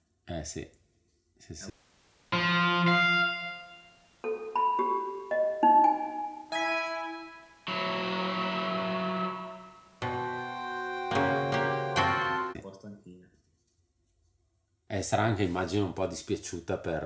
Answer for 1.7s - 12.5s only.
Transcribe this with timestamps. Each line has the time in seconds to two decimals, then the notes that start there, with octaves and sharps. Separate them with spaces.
2.33 F3
2.87 F5
4.24 A4
4.56 B5
4.79 G4
5.31 D#5
5.63 D#4
5.84 G#5
6.52 E4 E5 G#5 B6
7.68 F#3 E4
10.02 B2 F#4 C5 G5
11.11 C#3 A#3
11.52 A#3 G4
11.96 C4 F4 F#4 G5 A5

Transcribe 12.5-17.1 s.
un po' stanchina. E sarà anche immagino un po' dispiaciuta per...